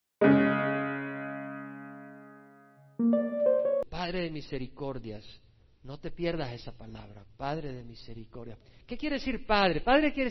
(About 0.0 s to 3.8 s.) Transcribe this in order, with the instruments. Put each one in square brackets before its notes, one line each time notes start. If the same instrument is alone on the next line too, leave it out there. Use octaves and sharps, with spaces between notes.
[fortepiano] C#3 G#3
[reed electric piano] A#3
D5
C5
C#5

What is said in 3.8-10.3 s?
Padre de misericordias. No te pierdas esa palabra, Padre de misericordia. ¿Qué quiere decir Padre? Padre quiere